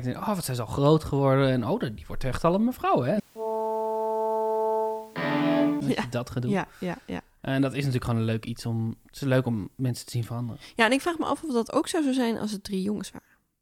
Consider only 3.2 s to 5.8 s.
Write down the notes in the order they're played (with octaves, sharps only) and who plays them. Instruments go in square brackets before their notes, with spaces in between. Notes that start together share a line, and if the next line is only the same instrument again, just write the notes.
[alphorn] A3
[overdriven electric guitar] E2 [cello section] D3 D4